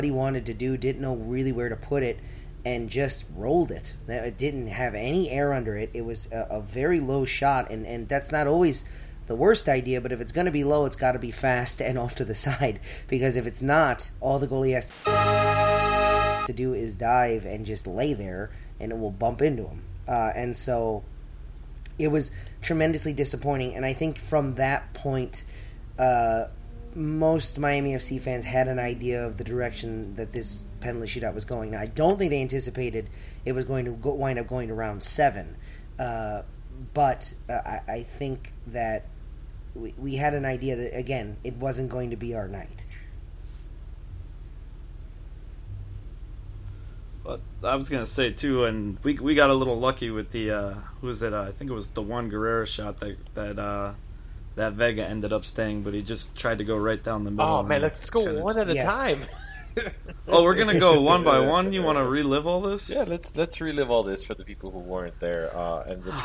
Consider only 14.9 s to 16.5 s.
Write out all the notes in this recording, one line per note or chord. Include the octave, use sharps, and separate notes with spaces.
G#1 G#4 D#5 D#6 E6